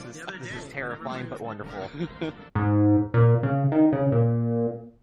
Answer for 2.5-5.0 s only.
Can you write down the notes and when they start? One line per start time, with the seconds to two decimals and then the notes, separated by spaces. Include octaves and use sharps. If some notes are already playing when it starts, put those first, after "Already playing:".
2.55 G#2
3.14 A#2
3.43 C#3
3.72 D#3
3.93 C#3
4.12 A#2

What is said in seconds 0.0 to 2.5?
This, this is terrifying but wonderful.